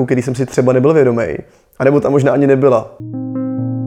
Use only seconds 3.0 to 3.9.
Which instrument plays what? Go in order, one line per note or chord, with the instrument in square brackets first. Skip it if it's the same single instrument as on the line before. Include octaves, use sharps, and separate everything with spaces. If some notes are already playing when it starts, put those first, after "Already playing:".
Already playing: [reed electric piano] A#2 D#4
C4
C4
A#2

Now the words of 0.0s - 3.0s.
který jsem si třeba nebyl vědomý. A nebo tam možná ani nebyla.